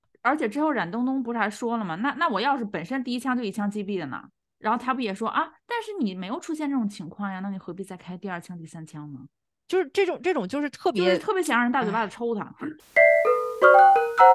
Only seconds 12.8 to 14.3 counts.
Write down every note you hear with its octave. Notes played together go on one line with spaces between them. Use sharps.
D5 E5 B6 C7
A4 B4
F#4 C5 D5 C#6 D#6 F6
G5 F#6
A#4 F#6
C5 F#5 A#5 E6 F#6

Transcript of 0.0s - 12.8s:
而且之后冉东东不是还说了吗？那那我要是本身第一枪就一枪击毙的呢？然后他不也说啊？但是你没有出现这种情况呀，那你何必再开第二枪、第三枪呢？就是这种这种就是特别特别想让人大嘴巴子抽他，